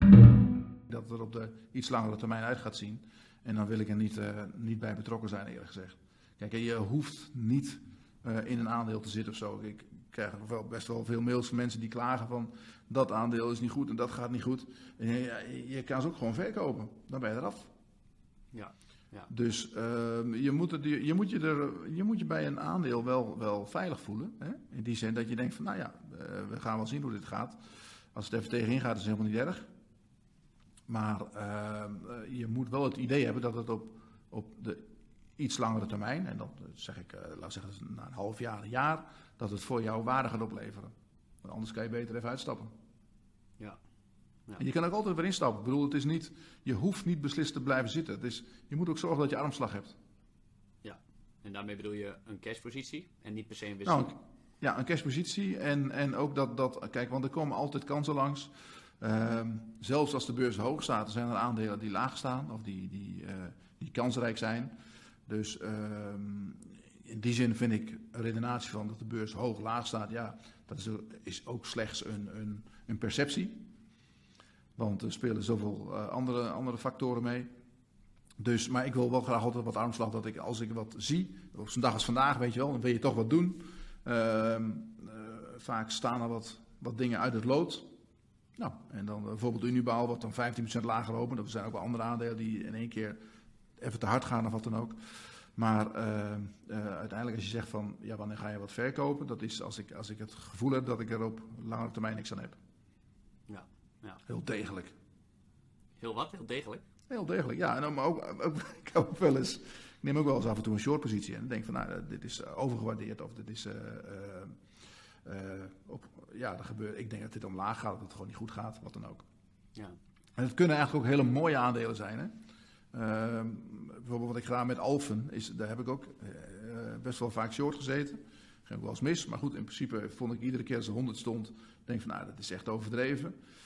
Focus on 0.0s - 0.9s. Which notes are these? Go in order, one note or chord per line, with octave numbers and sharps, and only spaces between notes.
G3
A#2
B3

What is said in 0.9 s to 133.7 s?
dat het er op de iets langere termijn uit gaat zien. En dan wil ik er niet, eh, niet bij betrokken zijn, eerlijk gezegd. Kijk, je hoeft niet eh, in een aandeel te zitten of zo. Ik krijg best wel veel mails van mensen die klagen van dat aandeel is niet goed en dat gaat niet goed. En je- je kan ze ook gewoon verkopen. Dan ben je eraf. Ja, ja. Dus ehm, je, moet het, je, moet je, er, je moet je bij een aandeel wel, wel veilig voelen. Hè? In die zin dat je denkt van, nou ja, eh, we gaan wel zien hoe dit gaat. Als het even tegenin gaat, is het helemaal niet erg. Maar ehm, eh, je moet wel het idee hebben dat het op, op de iets langere termijn, en dat zeg ik, laat zeggen, na een half jaar, een jaar, dat het voor jou waarde gaat opleveren. Want anders kan je beter even uitstappen. Ja. Ja. En je kan ook altijd weer instappen. Ik bedoel, het is niet, je hoeft niet beslist te blijven zitten. Het is, je moet ook zorgen dat je armslag hebt. Ja, en daarmee bedoel je een cashpositie en niet per se een wisseling? Nou, ja, een cashpositie en, en ook dat, dat, kijk, want er komen altijd kansen langs. Ehm, zelfs als de beurs hoog staat, zijn er aandelen die laag staan of die, die, uh, die kansrijk zijn. Dus ehm, in die zin vind ik een redenatie van dat de beurs hoog laag staat, ja, dat is, is ook slechts een, een, een, perceptie. Want er spelen zoveel uh, andere, andere factoren mee. Dus, maar ik wil wel graag altijd wat armslag dat ik als ik wat zie, op zo'n dag als vandaag, weet je wel, dan wil je toch wat doen. Uh, vaak staan er wat, wat dingen uit het lood. Nou, en dan bijvoorbeeld Unibaal, wat dan 15% lager opent. Er zijn ook wel andere aandelen die in één keer even te hard gaan of wat dan ook. Maar uh, uiteindelijk als je zegt van, ja, wanneer ga je wat verkopen? Dat is als ik, als ik het gevoel heb dat ik er op langere termijn niks aan heb. Ja, ja. Heel degelijk. Heel wat? Heel degelijk? Heel degelijk, ja. En dan, maar ook, ook, ik ook wel eens, ik neem ook wel eens af en toe een short positie en denk van, nou, dit is overgewaardeerd of dit is... Uh, op, ja, dat gebeurt. Ik denk dat dit omlaag gaat, dat het gewoon niet goed gaat, wat dan ook. Ja. En het kunnen eigenlijk ook hele mooie aandelen zijn. Hè? Uh, bijvoorbeeld wat ik gedaan met Alphen, is, daar heb ik ook uh, best wel vaak short gezeten. Ging ook wel eens mis, maar goed, in principe vond ik iedere keer als er 100 stond, denk van nou, dat is echt overdreven.